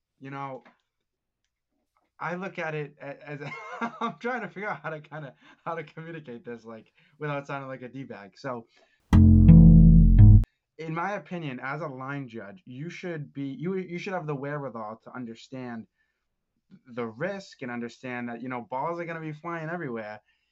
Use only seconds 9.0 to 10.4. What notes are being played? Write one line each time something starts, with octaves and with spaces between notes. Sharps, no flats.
F1
E3
G#2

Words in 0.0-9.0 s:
you know. I look at it a- as I'm trying to figure out how to kind of how to communicate this like without sounding like a d bag. So,